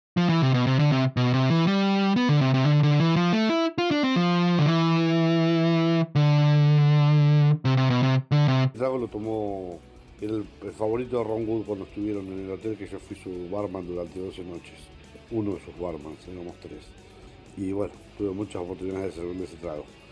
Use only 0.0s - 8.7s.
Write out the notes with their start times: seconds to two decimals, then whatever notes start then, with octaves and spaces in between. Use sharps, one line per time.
0.17 F3
0.29 E3
0.42 C3
0.54 B2
0.67 C3
0.79 D3
0.92 C3
1.17 B2
1.34 C3
1.50 E3
1.67 G3
2.16 B3
2.29 D3
2.41 C3
2.54 C3
2.66 D3
2.83 D3
3.00 E3
3.16 F3
3.33 A3
3.49 E4
3.78 F4
3.91 D4
4.03 C4
4.16 F3
4.59 D3
4.66 E3
6.15 D3
7.65 C3
7.77 C3
7.90 B2
8.03 C3
8.31 D3
8.48 C3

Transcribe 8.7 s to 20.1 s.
trago lo tomó el, favorito de Ron Wood cuando estuvieron en el hotel que yo fui su barman durante 12 noches. Uno de sus barmans, teníamos tres. Y bueno, tuve muchas oportunidades de servir ese trago.